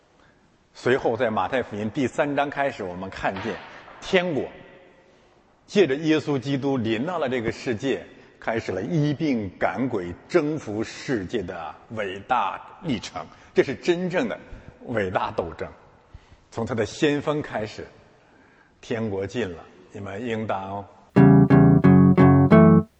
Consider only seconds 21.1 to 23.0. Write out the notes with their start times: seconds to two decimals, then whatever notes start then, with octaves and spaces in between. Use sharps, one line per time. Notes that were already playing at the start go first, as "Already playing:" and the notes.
21.16 E2 C#3 G3
21.50 E2 C#3 G3
21.84 F#2 C#3 F#3
22.18 F#2 C#3 F#3
22.51 F#2 E3 A3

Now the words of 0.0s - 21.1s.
随后，在马太福音第三章开始，我们看见天国借着耶稣基督临到了这个世界，开始了医病赶鬼、征服世界的伟大历程。这是真正的伟大斗争，从他的先锋开始，天国近了，你们应当